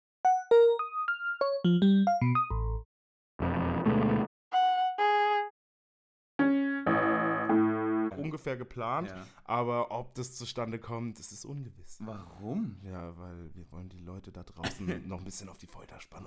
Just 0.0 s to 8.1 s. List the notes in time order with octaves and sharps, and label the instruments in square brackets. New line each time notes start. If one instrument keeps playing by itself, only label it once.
[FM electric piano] F#5
A#4
D#6
F6
C#5
F3
G3
F5
B2
D#6
A1
[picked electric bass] E1 F2
D2 B2 G#3 A3
[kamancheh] F#5
G#4
[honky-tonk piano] C#4
A1
A2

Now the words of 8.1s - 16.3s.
ja. ungefähr geplant. Ja. Aber ob das zustande kommt, das ist ungewiss. Warum? Ja, weil wir wollen die Leute da draußen noch ein bisschen auf die Folter spannen,